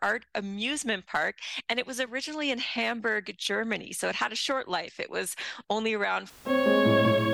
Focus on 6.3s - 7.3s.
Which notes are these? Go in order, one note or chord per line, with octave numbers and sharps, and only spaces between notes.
C4 C#5
G#3
A2
A2